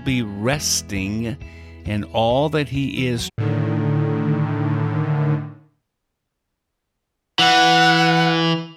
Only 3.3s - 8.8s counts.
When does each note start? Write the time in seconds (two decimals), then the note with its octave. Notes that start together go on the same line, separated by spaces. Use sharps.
3.38 A2 D3 D#3
7.39 E3 F#5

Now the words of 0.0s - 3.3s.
be resting in all that He is